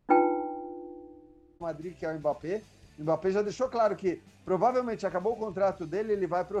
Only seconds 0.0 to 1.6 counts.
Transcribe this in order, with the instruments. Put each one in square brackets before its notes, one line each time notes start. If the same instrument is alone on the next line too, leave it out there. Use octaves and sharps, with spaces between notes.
[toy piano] D4 D#4 F4 B4 G5 A5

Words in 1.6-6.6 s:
Madrid, que é o Mbappé. O Mbappé já deixou claro que provavelmente acabou o contrato dele, ele vai para o